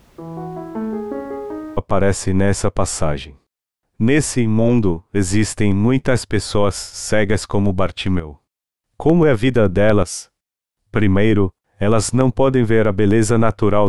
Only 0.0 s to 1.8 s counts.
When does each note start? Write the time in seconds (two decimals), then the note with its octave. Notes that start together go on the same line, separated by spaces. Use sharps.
0.18 E3
0.37 F#4
0.56 E4
0.75 A3
0.93 G#4
1.11 C#4
1.30 G#4
1.50 D#4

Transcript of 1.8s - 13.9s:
aparece nessa passagem. Nesse mundo, existem muitas pessoas cegas como Bartimeu. Como é a vida delas? Primeiro, elas não podem ver a beleza natural